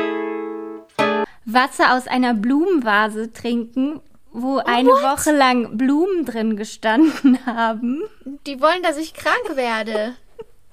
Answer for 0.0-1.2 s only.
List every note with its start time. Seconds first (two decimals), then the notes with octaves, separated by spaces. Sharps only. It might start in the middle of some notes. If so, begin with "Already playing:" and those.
Already playing: A3 E4 G#4
0.99 A3 D4 G#4 D5